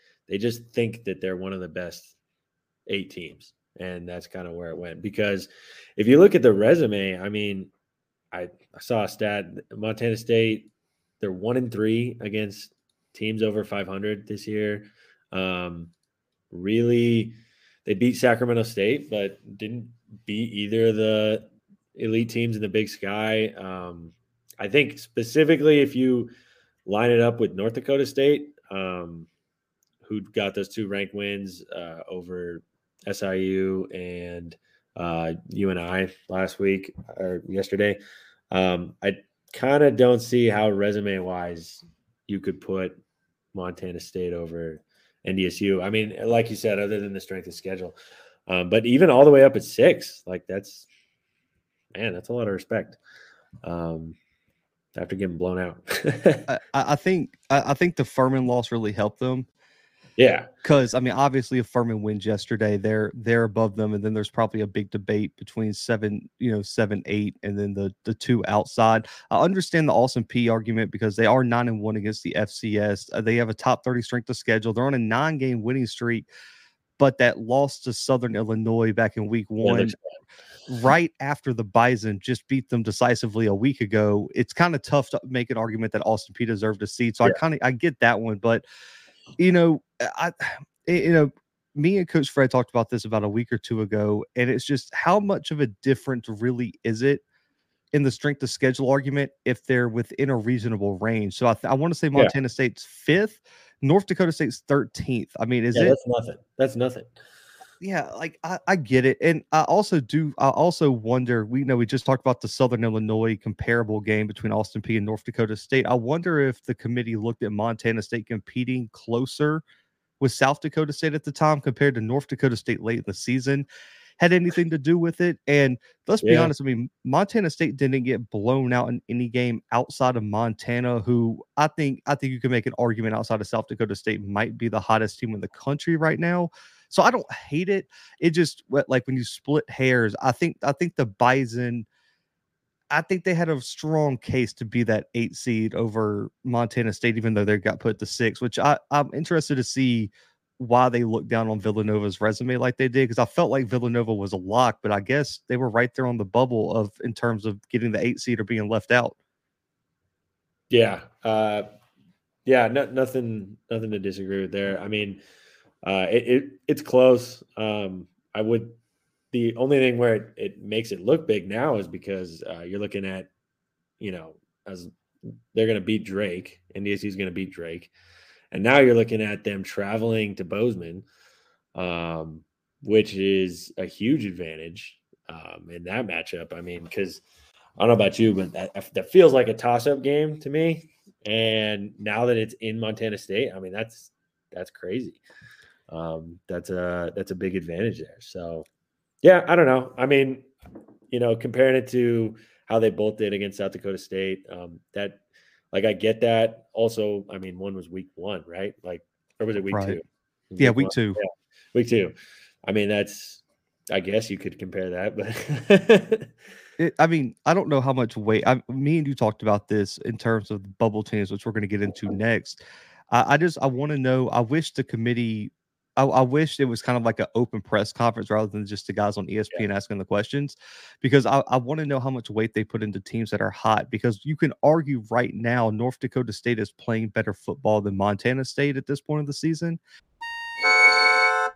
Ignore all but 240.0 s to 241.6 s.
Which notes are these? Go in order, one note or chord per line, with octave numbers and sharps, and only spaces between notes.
A#5
A4 C5 F#5 C#7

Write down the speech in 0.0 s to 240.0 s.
they just think that they're one of the best eight teams, and that's kind of where it went. Because if you look at the resume, I mean, I, I saw a stat Montana State, they're one in three against teams over 500 this year. Um, really, they beat Sacramento State, but didn't beat either of the elite teams in the Big Sky. Um, I think specifically if you line it up with North Dakota State, um, who got those two ranked wins uh, over SIU and uh, I last week or yesterday. Um, I kind of don't see how resume wise you could put Montana State over NDSU. I mean, like you said, other than the strength of schedule, um, but even all the way up at six, like that's man, that's a lot of respect. Um, after getting blown out, I, I, think I, I think the Furman loss really helped them yeah, because I mean, obviously, if Furman wins yesterday, they're they're above them, and then there's probably a big debate between seven, you know, seven, eight, and then the the two outside. I understand the Austin Peay argument because they are nine and one against the FCS. Uh, they have a top thirty strength of schedule. They're on a nine game winning streak, but that loss to Southern Illinois back in Week One. right after the Bison just beat them decisively a week ago, it's kind of tough to make an argument that Austin Peay deserved a seat. So yeah. I kind of I get that one, but you know, I, eh, you know, me and Coach Fred talked about this about a week or two ago, and it's just how much of a difference really is it in the strength of schedule argument if they're within a reasonable range? So I, th- I want to say Montana yeah. State's fifth, North Dakota State's thirteenth. I mean, is yeah, it? That's nothing. That's nothing. Yeah, like I, I get it, and I also do. I also wonder. We know we just talked about the Southern Illinois comparable game between Austin Peay and North Dakota State. I wonder if the committee looked at Montana State competing closer with South Dakota State at the time compared to North Dakota State late in the season had anything to do with it. And let's yeah. be honest, I mean, Montana State didn't get blown out in any game outside of Montana, who I think I think you can make an argument outside of South Dakota State might be the hottest team in the country right now. So I don't hate it. It just like when you split hairs, I think I think the Bison I think they had a strong case to be that eight seed over Montana State, even though they got put to six, which I, I'm interested to see why they looked down on Villanova's resume like they did. Because I felt like Villanova was a lock, but I guess they were right there on the bubble of in terms of getting the eight seed or being left out. Yeah. Uh yeah, no, nothing nothing to disagree with there. I mean, uh it, it it's close. Um I would the only thing where it, it makes it look big now is because uh, you're looking at, you know, as they're going to beat Drake. NDSU is going to beat Drake, and now you're looking at them traveling to Bozeman, um, which is a huge advantage um, in that matchup. I mean, because I don't know about you, but that, that feels like a toss-up game to me. And now that it's in Montana State, I mean that's that's crazy. Um, that's a that's a big advantage there. So, yeah, I don't know. I mean, you know, comparing it to how they both did against South Dakota State, um, that like I get that. Also, I mean, one was week one, right? Like, or was it week right. two? Yeah, week two. Yeah, week two. I mean, that's I guess you could compare that, but it, I mean, I don't know how much weight. I, me and you talked about this in terms of bubble teams, which we're going to get into next. I, I just I want to know. I wish the committee. I, I, wish it was kind of like an open press conference rather than just the guys on ESPN yeah. asking the questions, because I, I want to know how much weight they put into teams that are hot. Because you can argue right now North Dakota State is playing better football than Montana State at this point of the season,